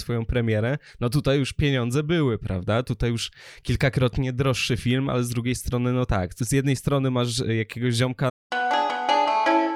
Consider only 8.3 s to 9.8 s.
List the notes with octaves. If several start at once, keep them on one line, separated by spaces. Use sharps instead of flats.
B3
D4 G#4
B3
D4 G#4
A3
C#4 E4 A4